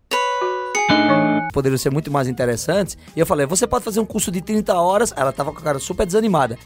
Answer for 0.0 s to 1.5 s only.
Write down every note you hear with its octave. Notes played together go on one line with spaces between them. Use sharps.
B4 C#5
F#4
G#4 G#5 C#7
A3 D4 D#4 D#5 F#6
E3 C#5 C#6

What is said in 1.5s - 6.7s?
poderiam ser muito mais interessantes, e eu falei, você pode fazer um curso de 30 horas, ela tava com a cara super desanimada.